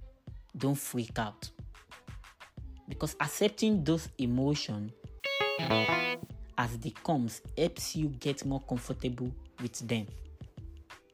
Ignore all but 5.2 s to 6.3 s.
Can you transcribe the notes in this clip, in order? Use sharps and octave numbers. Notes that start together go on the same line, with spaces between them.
C#5
G#4
C3 E3
A2 B3
E3 F4